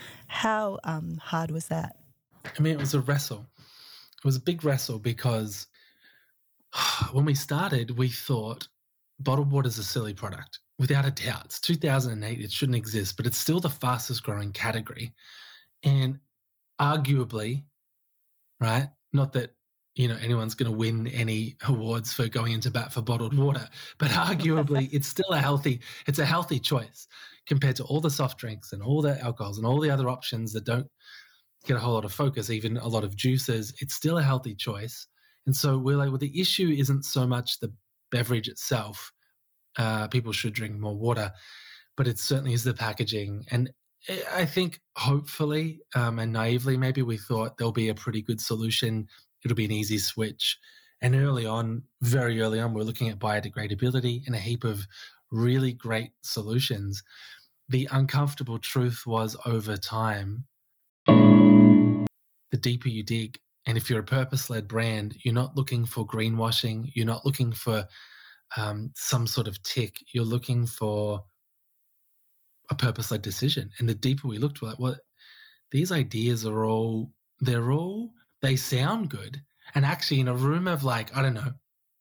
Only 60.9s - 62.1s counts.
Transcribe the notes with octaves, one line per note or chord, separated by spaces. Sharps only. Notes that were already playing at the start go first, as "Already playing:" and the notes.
A#2 G#3 D4 E4 C#5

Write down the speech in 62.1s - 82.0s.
the deeper you dig, and if you're a purpose led brand, you're not looking for greenwashing, you're not looking for um, some sort of tick, you're looking for a purpose led decision. And the deeper we looked, we're like, well, these ideas are all, they're all, they sound good, and actually, in a room of like, I don't know,